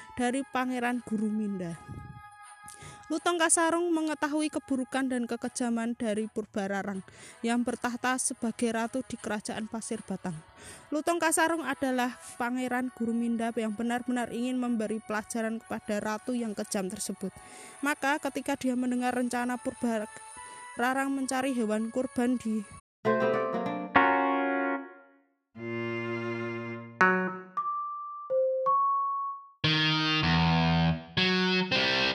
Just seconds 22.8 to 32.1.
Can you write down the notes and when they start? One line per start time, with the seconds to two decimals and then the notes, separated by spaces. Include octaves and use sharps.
23.05 A3 F#4 C5
23.20 B3 C4 G4
23.33 D5 F#5
23.53 F#3 A#3 F#4
23.66 D4
23.96 C#4 F4 F#4 A#4
25.59 A#2 F4
27.01 F#3
27.57 D6
28.30 C5
28.66 C#6
29.64 D#3
30.23 E2
31.18 F#3
31.72 G3 C4